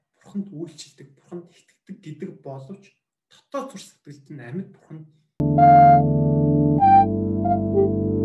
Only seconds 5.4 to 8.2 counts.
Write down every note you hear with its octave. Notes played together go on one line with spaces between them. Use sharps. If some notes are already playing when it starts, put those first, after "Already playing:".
Already playing: E2 D3 A3 D4
F5
G1 G2 D3 A3 E4 G5
F5
G4